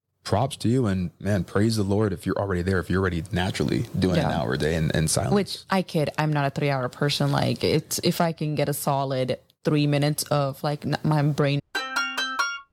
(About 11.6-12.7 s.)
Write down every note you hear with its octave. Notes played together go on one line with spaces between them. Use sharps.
C4 G4 E6 G6
C#6 F6
E6 G6
C#6 F6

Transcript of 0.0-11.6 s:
props to you and man, praise the Lord if you're already there. If you're already naturally doing an hour a day in, in silence. Which I kid, I'm not a three hour person. Like, it's if I can get a solid three minutes of like n- my brain